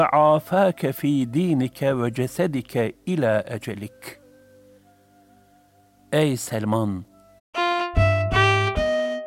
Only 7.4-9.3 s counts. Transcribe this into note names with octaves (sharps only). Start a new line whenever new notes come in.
F4
G2 E5
G#2 G4
B3 D#5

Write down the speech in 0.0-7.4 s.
afake fi dinike ve cesedike ila ecelik. Ey Selman!